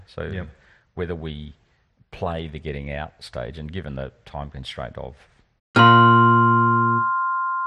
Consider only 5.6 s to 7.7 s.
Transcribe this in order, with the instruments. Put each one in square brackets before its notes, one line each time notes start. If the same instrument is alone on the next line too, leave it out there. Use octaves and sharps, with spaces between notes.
[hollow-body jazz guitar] A#2 [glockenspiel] C6 F6